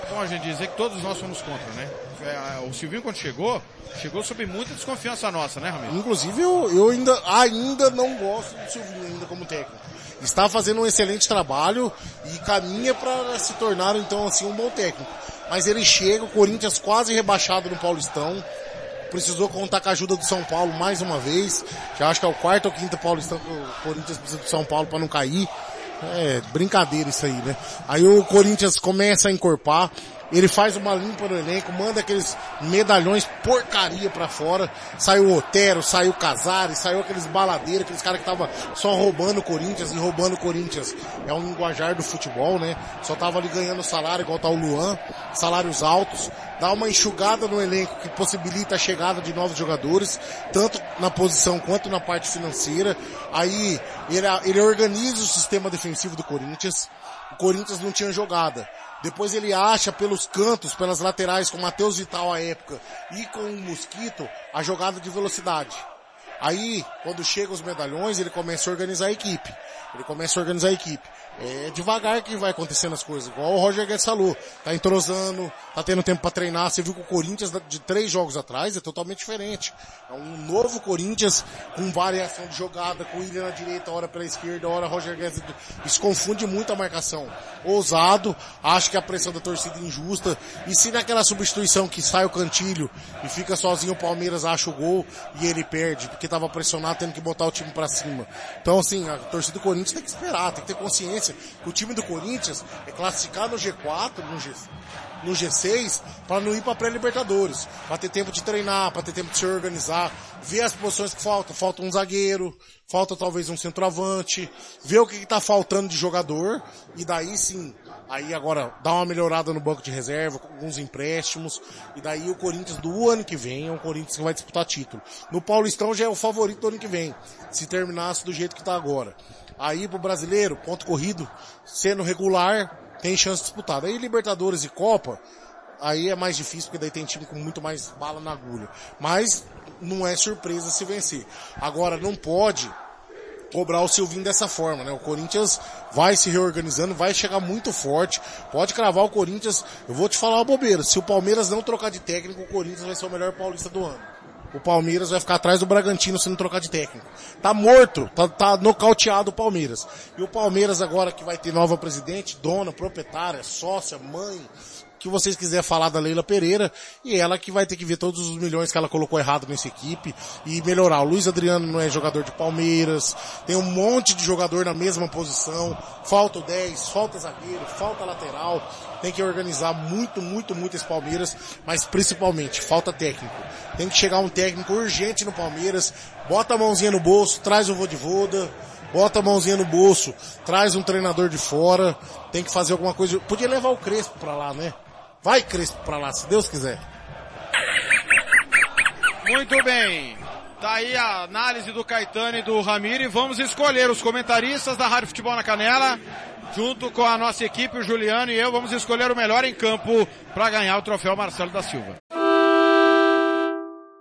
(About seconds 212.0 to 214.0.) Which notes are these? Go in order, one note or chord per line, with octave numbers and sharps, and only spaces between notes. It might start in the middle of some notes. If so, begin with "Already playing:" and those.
E4 G4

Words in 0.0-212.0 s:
Bom a gente dizer que todos nós fomos contra, né? O Silvinho quando chegou, chegou sob muita desconfiança nossa, né, Ramiro? Inclusive eu, eu ainda, ainda não gosto do Silvinho ainda como técnico. está fazendo um excelente trabalho e caminha para se tornar então assim um bom técnico. Mas ele chega, o Corinthians quase rebaixado no Paulistão, precisou contar com a ajuda do São Paulo mais uma vez. Já acho que é o quarto ou quinto Paulistão que o Corinthians precisa do São Paulo para não cair. É brincadeira isso aí, né? Aí o Corinthians começa a encorpar, ele faz uma limpa no elenco, manda aqueles medalhões porcaria pra fora. Saiu o Otero, saiu o Casares, saiu aqueles baladeiros, aqueles caras que tava só roubando o Corinthians e roubando o Corinthians. É um linguajar do futebol, né? Só tava ali ganhando salário igual tá o Luan, salários altos. Dá uma enxugada no elenco que possibilita a chegada de novos jogadores, tanto na posição quanto na parte financeira. Aí ele, ele organiza o sistema defensivo do Corinthians. O Corinthians não tinha jogada. Depois ele acha pelos cantos, pelas laterais, com o Matheus Vital à época e com o Mosquito, a jogada de velocidade. Aí, quando chegam os medalhões, ele começa a organizar a equipe. Ele começa a organizar a equipe. É devagar que vai acontecendo as coisas, igual o Roger Guedes falou. Tá entrosando, tá tendo tempo para treinar. Você viu que o Corinthians de três jogos atrás é totalmente diferente. É um novo Corinthians com variação de jogada, com William na direita, hora pela esquerda, hora Roger Guedes. Isso confunde muito a marcação. Ousado, acho que a pressão da torcida é injusta. E se naquela substituição que sai o cantilho e fica sozinho o Palmeiras acha o gol e ele perde, porque tava pressionado tendo que botar o time para cima. Então assim, a torcida do Corinthians tem que esperar, tem que ter consciência o time do Corinthians é classificar no G4, no, G, no G6, para não ir para pré-libertadores, para ter tempo de treinar, para ter tempo de se organizar, ver as posições que faltam. Falta um zagueiro, falta talvez um centroavante, ver o que está faltando de jogador, e daí sim, aí agora dá uma melhorada no banco de reserva, com alguns empréstimos, e daí o Corinthians do ano que vem é um Corinthians que vai disputar título. No Paulistão já é o favorito do ano que vem, se terminasse do jeito que está agora. Aí pro brasileiro, ponto corrido, sendo regular, tem chance de disputar. Aí Libertadores e Copa, aí é mais difícil, porque daí tem time com muito mais bala na agulha. Mas não é surpresa se vencer. Agora não pode cobrar o Silvinho dessa forma, né? O Corinthians vai se reorganizando, vai chegar muito forte, pode cravar o Corinthians. Eu vou te falar uma bobeira, se o Palmeiras não trocar de técnico, o Corinthians vai ser o melhor paulista do ano o Palmeiras vai ficar atrás do Bragantino se não trocar de técnico. Tá morto, tá, tá nocauteado o Palmeiras. E o Palmeiras agora que vai ter nova presidente, dona, proprietária, sócia, mãe, que vocês quiserem falar da Leila Pereira, e ela que vai ter que ver todos os milhões que ela colocou errado nessa equipe e melhorar. O Luiz Adriano não é jogador de Palmeiras, tem um monte de jogador na mesma posição, falta o 10, falta zagueiro, falta lateral, tem que organizar muito, muito, muito esse Palmeiras, mas principalmente, falta técnico. Tem que chegar um técnico urgente no Palmeiras, bota a mãozinha no bolso, traz o Vodivoda, bota a mãozinha no bolso, traz um treinador de fora, tem que fazer alguma coisa. Podia levar o Crespo pra lá, né? Vai Crespo pra lá, se Deus quiser. Muito bem. Tá aí a análise do Caetano e do Ramiro e vamos escolher os comentaristas da Rádio Futebol na Canela. Junto com a nossa equipe, o Juliano e eu, vamos escolher o melhor em campo para ganhar o troféu Marcelo da Silva.